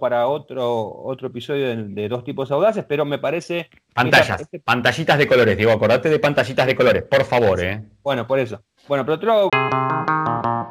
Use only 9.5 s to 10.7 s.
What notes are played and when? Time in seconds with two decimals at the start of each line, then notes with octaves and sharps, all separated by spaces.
9.53 C3 G#4
9.72 C3
9.90 D#3
10.08 D#3
10.26 A#2
10.44 A#2